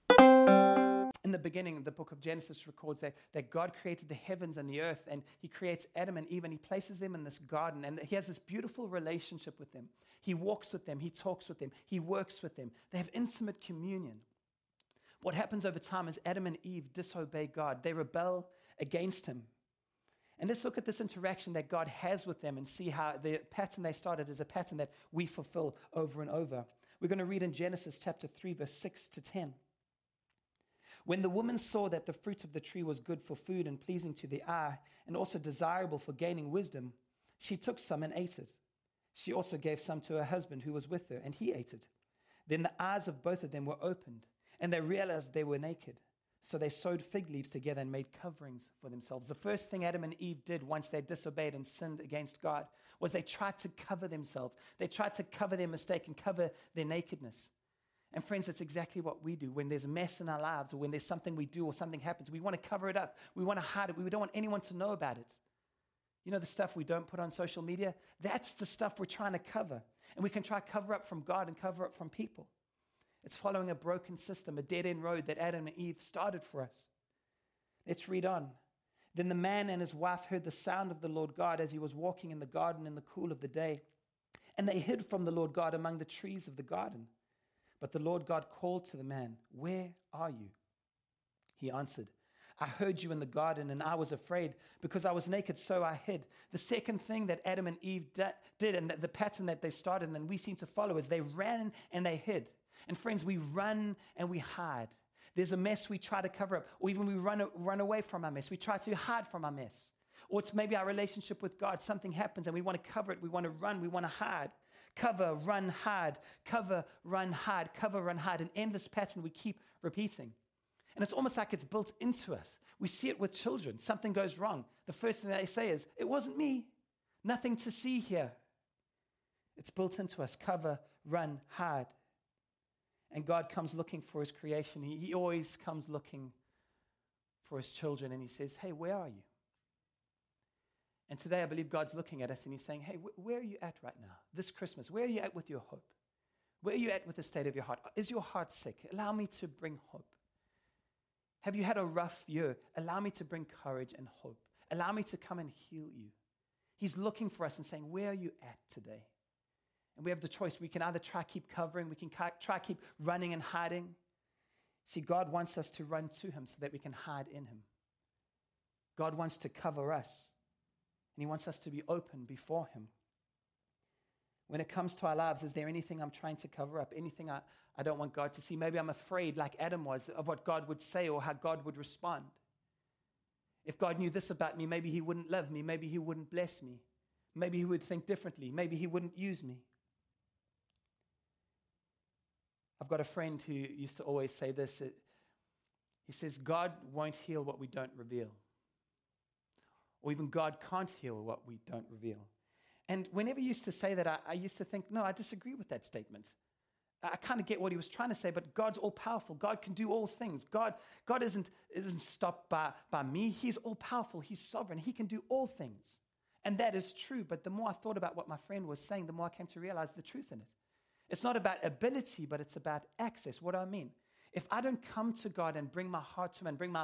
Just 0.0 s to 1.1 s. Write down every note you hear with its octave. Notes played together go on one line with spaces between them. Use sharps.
B4
C4 C5
G3
C4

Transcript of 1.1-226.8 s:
In the beginning, the book of Genesis records that, that God created the heavens and the earth, and He creates Adam and Eve, and He places them in this garden, and He has this beautiful relationship with them. He walks with them, He talks with them, He works with them. They have intimate communion. What happens over time is Adam and Eve disobey God, they rebel against Him. And let's look at this interaction that God has with them and see how the pattern they started is a pattern that we fulfill over and over. We're going to read in Genesis chapter 3, verse 6 to 10. When the woman saw that the fruit of the tree was good for food and pleasing to the eye, and also desirable for gaining wisdom, she took some and ate it. She also gave some to her husband who was with her, and he ate it. Then the eyes of both of them were opened, and they realized they were naked. So they sewed fig leaves together and made coverings for themselves. The first thing Adam and Eve did once they disobeyed and sinned against God was they tried to cover themselves. They tried to cover their mistake and cover their nakedness. And friends, that's exactly what we do when there's a mess in our lives or when there's something we do or something happens. We want to cover it up. We want to hide it. We don't want anyone to know about it. You know the stuff we don't put on social media? That's the stuff we're trying to cover. And we can try to cover up from God and cover up from people. It's following a broken system, a dead end road that Adam and Eve started for us. Let's read on. Then the man and his wife heard the sound of the Lord God as he was walking in the garden in the cool of the day. And they hid from the Lord God among the trees of the garden. But the Lord God called to the man, Where are you? He answered, I heard you in the garden and I was afraid because I was naked, so I hid. The second thing that Adam and Eve did, and the pattern that they started and then we seem to follow, is they ran and they hid. And friends, we run and we hide. There's a mess we try to cover up, or even we run, run away from our mess. We try to hide from our mess. Or it's maybe our relationship with God. Something happens and we want to cover it. We want to run. We want to hide. Cover, run, hide. Cover, run, hide. Cover, run, hide. An endless pattern we keep repeating. And it's almost like it's built into us. We see it with children. Something goes wrong. The first thing they say is, It wasn't me. Nothing to see here. It's built into us. Cover, run, hide. And God comes looking for his creation. He, he always comes looking for his children and he says, Hey, where are you? And today I believe God's looking at us and he's saying, Hey, wh- where are you at right now? This Christmas, where are you at with your hope? Where are you at with the state of your heart? Is your heart sick? Allow me to bring hope. Have you had a rough year? Allow me to bring courage and hope. Allow me to come and heal you. He's looking for us and saying, Where are you at today? And we have the choice. We can either try keep covering, we can try keep running and hiding. See, God wants us to run to Him so that we can hide in Him. God wants to cover us, and He wants us to be open before Him. When it comes to our lives, is there anything I'm trying to cover up? Anything I, I don't want God to see? Maybe I'm afraid, like Adam was, of what God would say or how God would respond. If God knew this about me, maybe He wouldn't love me. Maybe He wouldn't bless me. Maybe He would think differently. Maybe He wouldn't use me. I've got a friend who used to always say this. He says, God won't heal what we don't reveal. Or even God can't heal what we don't reveal. And whenever he used to say that, I, I used to think, no, I disagree with that statement. I kind of get what he was trying to say, but God's all powerful. God can do all things. God, God isn't, isn't stopped by, by me. He's all powerful. He's sovereign. He can do all things. And that is true. But the more I thought about what my friend was saying, the more I came to realize the truth in it. It's not about ability, but it's about access. What do I mean? If I don't come to God and bring my heart to Him and bring my